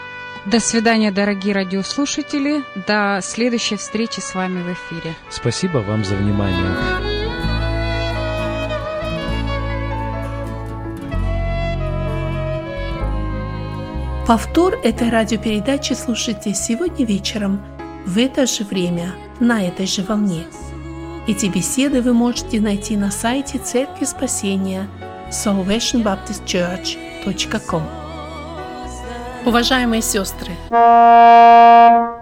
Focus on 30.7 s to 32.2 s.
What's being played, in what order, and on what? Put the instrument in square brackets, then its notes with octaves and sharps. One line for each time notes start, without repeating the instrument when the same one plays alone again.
[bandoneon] A#3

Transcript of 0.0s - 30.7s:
До свидания, дорогие радиослушатели. До следующей встречи с вами в эфире. Спасибо вам за внимание. Повтор этой радиопередачи слушайте сегодня вечером в это же время на этой же волне. Эти беседы вы можете найти на сайте Церкви Спасения salvationbaptistchurch.com Уважаемые сестры,